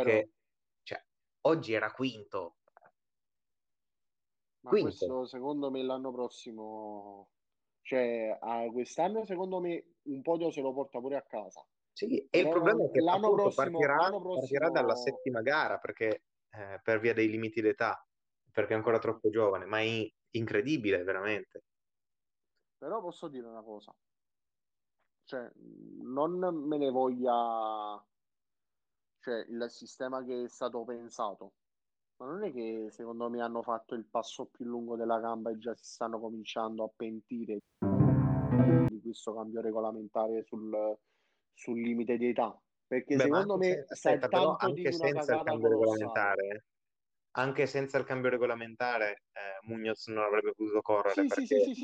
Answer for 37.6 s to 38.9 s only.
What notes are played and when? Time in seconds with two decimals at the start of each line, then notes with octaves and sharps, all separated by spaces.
37.82 G2 G3
37.92 C3
37.99 D2 D3
38.08 C3
38.51 B2
38.59 C3
38.68 E3